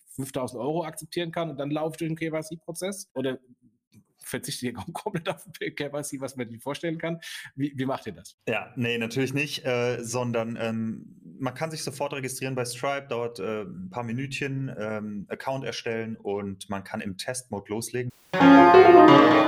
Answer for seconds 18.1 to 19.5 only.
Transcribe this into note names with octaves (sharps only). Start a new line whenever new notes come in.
F#3
F3 C#4
F4
F#4
F4
D#4
C#3
A#2
A2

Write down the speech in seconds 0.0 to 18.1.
5000 Euro akzeptieren kann und dann laufe ich durch den KYC-Prozess? Oder verzichte hier komplett auf KYC, was man sich vorstellen kann. Wie, wie macht ihr das? Ja, nee, natürlich nicht, äh, sondern ähm, man kann sich sofort registrieren bei Stripe, dauert äh, ein paar Minütchen, ähm, Account erstellen und man kann im Testmode loslegen.